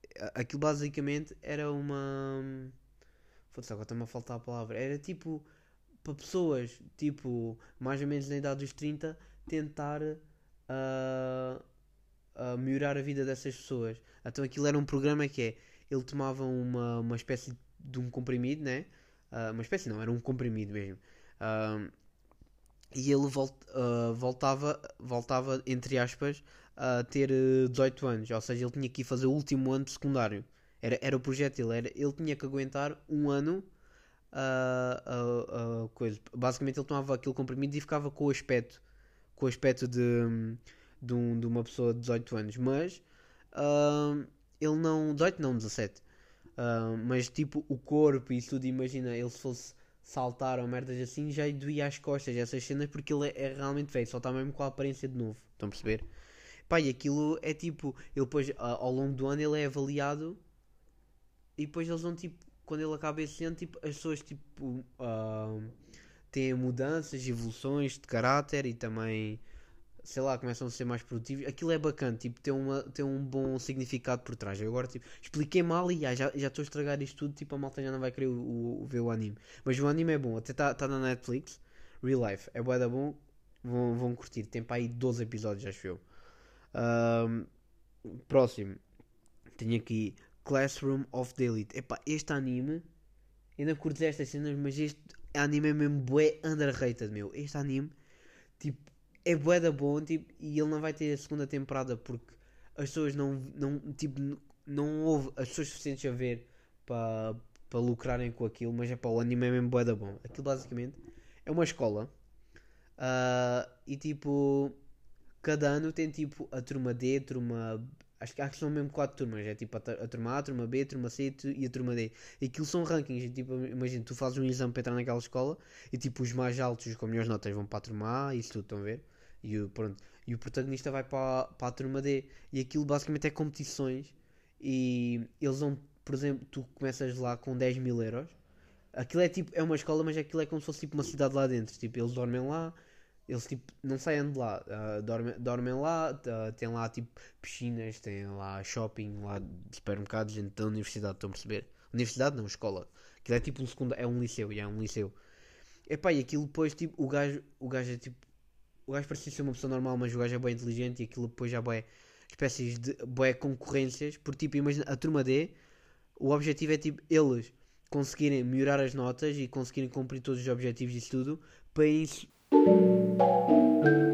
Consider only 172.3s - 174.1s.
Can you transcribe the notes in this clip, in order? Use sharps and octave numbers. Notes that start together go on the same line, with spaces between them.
D4 F#4 A4 A#4 A5
A#2 F#3 G#3 D5
B4 C#5 F5 G5 G#5
B3 D4 D#4 A#4 E5
D3 E4 A4 F#5 G6